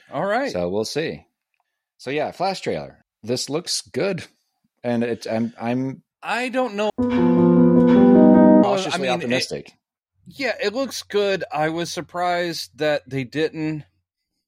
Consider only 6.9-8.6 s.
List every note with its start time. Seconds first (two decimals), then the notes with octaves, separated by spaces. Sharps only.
6.98 B3
7.18 F3
7.37 F3
7.57 B3
7.76 B3
7.96 G3
8.15 D#4
8.34 D#4